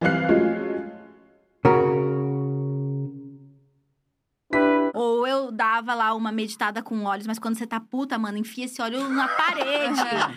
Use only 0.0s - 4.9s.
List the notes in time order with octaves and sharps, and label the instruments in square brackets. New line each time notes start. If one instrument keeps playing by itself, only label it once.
[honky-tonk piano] E3 G3 C4 F5 F#6 C7
F3 F#3 G#3 A3 C#4 F4
[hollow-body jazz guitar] C#3 F#4 A#4
[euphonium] D4 [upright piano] E4 G4 B6 [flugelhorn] B4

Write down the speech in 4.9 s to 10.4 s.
Ou eu dava lá uma meditada com olhos, mas quando você tá puta, mano, enfia esse olho na parede.